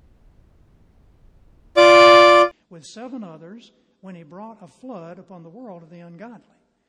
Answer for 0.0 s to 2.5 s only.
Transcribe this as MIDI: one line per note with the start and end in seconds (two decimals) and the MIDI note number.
1.77 2.42 65
1.77 2.42 74
1.77 2.42 86